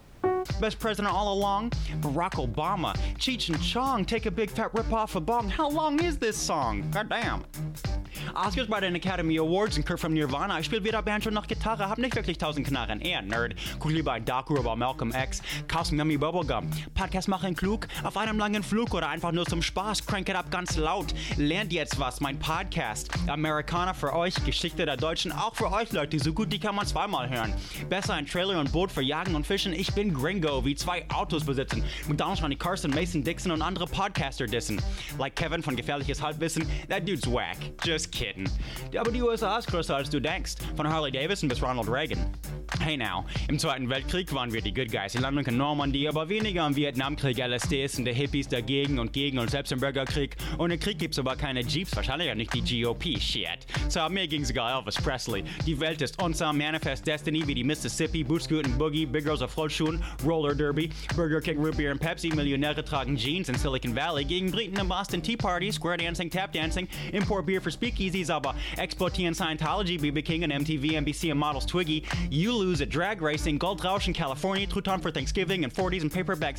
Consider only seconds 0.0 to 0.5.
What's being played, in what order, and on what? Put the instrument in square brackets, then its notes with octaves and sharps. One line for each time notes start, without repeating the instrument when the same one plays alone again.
[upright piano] F#4